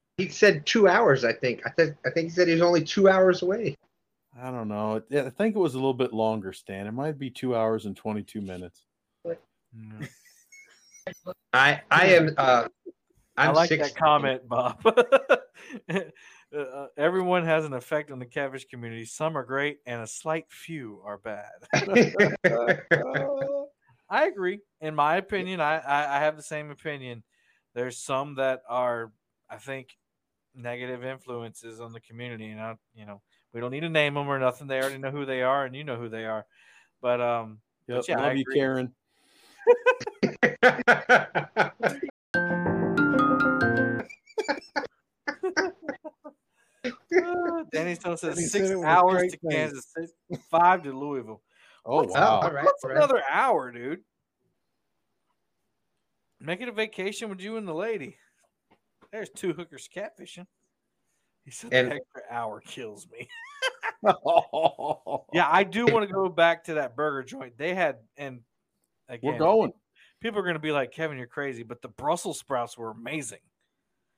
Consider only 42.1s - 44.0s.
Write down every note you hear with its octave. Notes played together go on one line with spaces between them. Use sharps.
F3 G6
F3
A1
A1
D3 F6
C4
D#6
C4
C4 F6
A#2 G6
C4 G6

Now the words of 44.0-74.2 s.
uh, Danny Stone says He said six it with a hours to face. Kansas City, five to Louisville. Oh What's- wow! all right, What's all right. another hour, dude? Make it a vacation with you and the lady. There's two hookers catfishing. He said And- the extra hour kills me. Yeah, I do want to go back to that burger joint. They had, and again, we're going. people are going to be like, Kevin, you're crazy, but the Brussels sprouts were amazing.